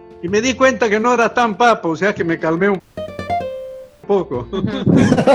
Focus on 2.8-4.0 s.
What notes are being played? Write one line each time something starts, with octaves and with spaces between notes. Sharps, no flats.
D#5
D5
D5
F5
C5